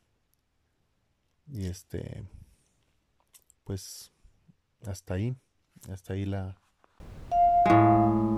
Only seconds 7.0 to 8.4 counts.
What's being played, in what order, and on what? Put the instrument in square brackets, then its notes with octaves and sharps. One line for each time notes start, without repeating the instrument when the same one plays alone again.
[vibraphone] F5
[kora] A2 G#3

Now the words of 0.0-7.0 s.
Y este, pues hasta ahí, hasta ahí la,